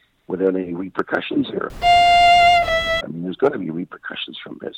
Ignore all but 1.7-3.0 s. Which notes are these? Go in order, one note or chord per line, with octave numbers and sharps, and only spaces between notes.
F5
E5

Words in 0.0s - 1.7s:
without any repercussions here.